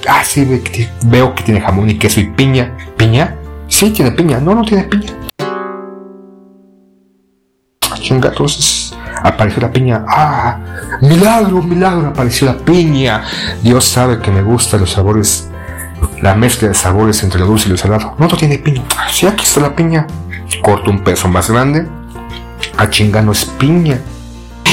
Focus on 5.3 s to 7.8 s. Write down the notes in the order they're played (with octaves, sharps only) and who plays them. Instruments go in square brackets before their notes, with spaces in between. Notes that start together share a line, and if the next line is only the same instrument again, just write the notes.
[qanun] G3 C4 F#4 G#4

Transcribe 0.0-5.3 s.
Ah, sí, veo que tiene jamón y queso y piña. ¿Piña? Sí, tiene piña. No, no tiene piña.